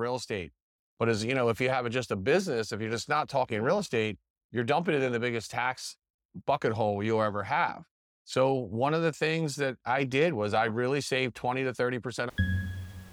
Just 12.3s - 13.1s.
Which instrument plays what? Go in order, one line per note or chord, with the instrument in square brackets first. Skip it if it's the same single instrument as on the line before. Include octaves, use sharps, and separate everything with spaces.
[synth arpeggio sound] F#2 G#6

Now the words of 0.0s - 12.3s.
real estate. But as you know, if you have just a business, if you're just not talking real estate, you're dumping it in the biggest tax bucket hole you'll ever have. So one of the things that I did was I really saved 20 to 30%